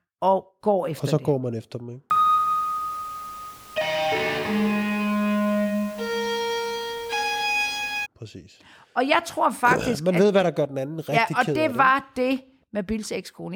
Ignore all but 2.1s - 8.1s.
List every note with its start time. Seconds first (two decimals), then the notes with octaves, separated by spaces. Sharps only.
2.11 D#6
3.78 D#5 G5
4.12 F#4 A4
4.46 G#3
5.99 A#4
7.10 G#5